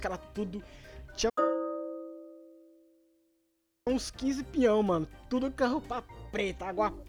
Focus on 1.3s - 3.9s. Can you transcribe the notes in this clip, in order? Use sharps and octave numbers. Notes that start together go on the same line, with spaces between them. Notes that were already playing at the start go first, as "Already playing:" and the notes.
E4 C5 D5 D#6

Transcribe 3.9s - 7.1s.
uns 15 pinhão, mano. Tudo com a roupa preta, água